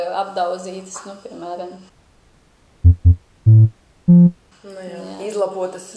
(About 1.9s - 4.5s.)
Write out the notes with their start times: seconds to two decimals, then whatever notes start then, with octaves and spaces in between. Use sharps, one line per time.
2.84 F2
3.05 F2
3.46 A2
4.08 F3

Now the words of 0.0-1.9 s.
apdauzītas, nu, piemēram.